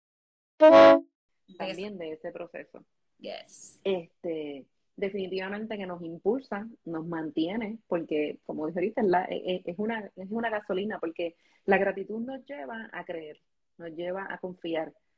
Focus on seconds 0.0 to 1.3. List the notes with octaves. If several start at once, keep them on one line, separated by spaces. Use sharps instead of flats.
D#4
C#4 E4